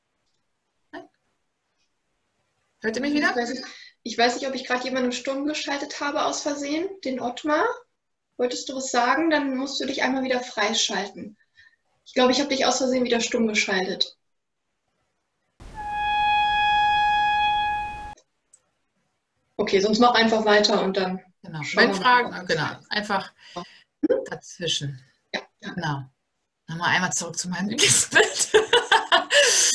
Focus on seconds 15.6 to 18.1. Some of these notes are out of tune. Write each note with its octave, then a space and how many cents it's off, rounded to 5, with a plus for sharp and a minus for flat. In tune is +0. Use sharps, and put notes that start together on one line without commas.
G#5 +10